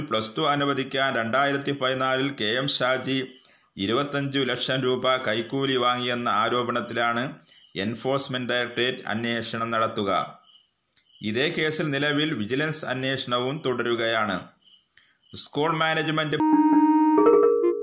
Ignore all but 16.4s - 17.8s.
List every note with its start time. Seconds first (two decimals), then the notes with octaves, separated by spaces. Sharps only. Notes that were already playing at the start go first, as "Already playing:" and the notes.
Already playing: D#4
16.53 D4
16.73 D4
17.18 G#4
17.26 A#4
17.33 G#4
17.43 A#4
17.63 F4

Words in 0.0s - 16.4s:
പ്ലസ് ടു അനുവദിക്കാൻ രണ്ടായിരത്തി പതിനാലിൽ കെ എം ഷാജി ഇരുപത്തഞ്ചു ലക്ഷം രൂപ കൈക്കൂലി വാങ്ങിയെന്ന ആരോപണത്തിലാണ് എൻഫോഴ്സ്മെന്റ് ഡയറക്ടറേറ്റ് അന്വേഷണം നടത്തുക. ഇതേ കേസിൽ നിലവിൽ വിജിലൻസ് അന്വേഷണവും തുടരുകയാണ്. സ്കൂൾ മാനേജ്മെന്റ്